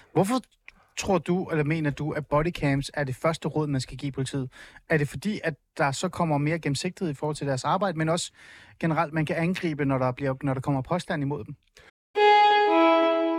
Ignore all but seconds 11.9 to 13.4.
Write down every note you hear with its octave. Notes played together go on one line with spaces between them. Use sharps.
G#4
E4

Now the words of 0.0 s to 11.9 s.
Hvorfor tror du, eller mener du, at bodycams er det første råd, man skal give politiet? Er det fordi, at der så kommer mere gennemsigtighed i forhold til deres arbejde, men også generelt, man kan angribe, når der, bliver, når der kommer påstand imod dem?